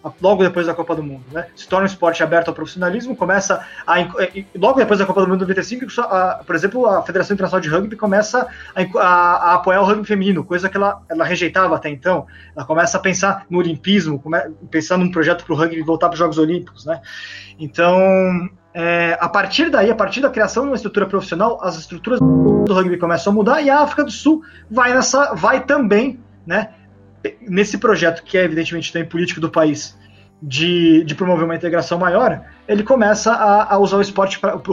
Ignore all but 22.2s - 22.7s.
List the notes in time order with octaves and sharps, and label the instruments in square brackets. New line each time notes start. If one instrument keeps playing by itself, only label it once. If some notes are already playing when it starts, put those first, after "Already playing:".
Already playing: [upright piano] F2 D#3 C4
G#3